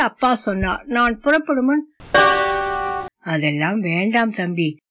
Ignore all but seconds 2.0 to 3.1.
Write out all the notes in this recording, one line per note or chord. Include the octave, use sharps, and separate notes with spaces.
F#4 G4 D5